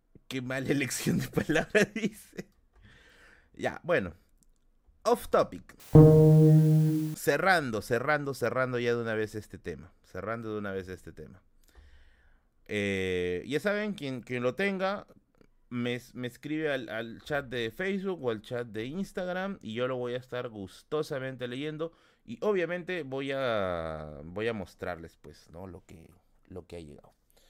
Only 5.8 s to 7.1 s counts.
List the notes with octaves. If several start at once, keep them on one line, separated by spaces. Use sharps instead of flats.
D#3